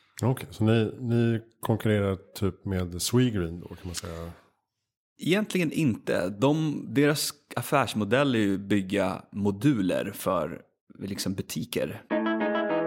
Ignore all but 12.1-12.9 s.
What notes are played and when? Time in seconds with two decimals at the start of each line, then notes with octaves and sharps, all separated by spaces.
12.11 A2 D#4
12.26 E4
12.40 G#3 D#4
12.55 E4
12.69 E3 D#4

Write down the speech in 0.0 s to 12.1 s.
Okej, okay, så ni, ni konkurrerar typ med Swegreen då kan man säga? Egentligen inte. De, deras affärsmodell är ju att bygga moduler för liksom butiker.